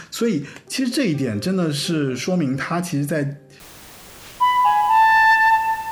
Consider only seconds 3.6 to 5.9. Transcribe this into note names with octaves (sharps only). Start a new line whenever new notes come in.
B5
G#5
A5